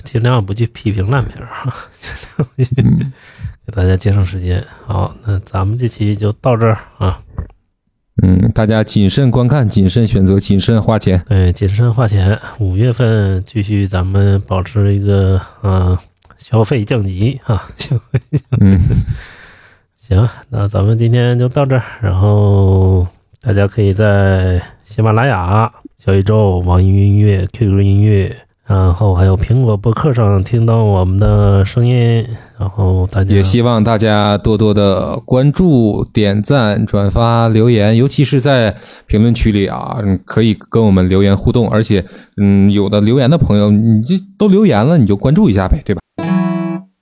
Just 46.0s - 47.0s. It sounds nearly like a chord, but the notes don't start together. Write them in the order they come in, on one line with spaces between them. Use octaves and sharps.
E4 E3 F#3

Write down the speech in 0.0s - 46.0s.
尽量不去批评烂片儿啊，嗯给大家节省时间。好，那咱们这期就到这儿啊。嗯，大家谨慎观看，谨慎选择，谨慎花钱。哎，谨慎花钱。五月份继续咱们保持一个呃消费降级啊， 消费降嗯，行，那咱们今天就到这儿，然后 大家可以在喜马拉雅、小宇宙、网易云音乐、QQ 音乐，然后还有苹果播客上听到我们的声音，然后大家也希望大家多多的关注、点赞、转发、留言，尤其是在评论区里啊，嗯可以跟我们留言互动。而且，嗯，有的留言的朋友，你这都留言了，你就关注一下呗，对吧？